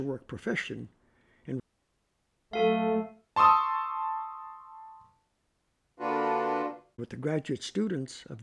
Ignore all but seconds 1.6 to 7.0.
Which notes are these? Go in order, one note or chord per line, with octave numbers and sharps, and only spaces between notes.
F#3 A3 A4 F5
A5 C6 C#6 D#6 E6
D3 A#3 D4 F4 F#4 B4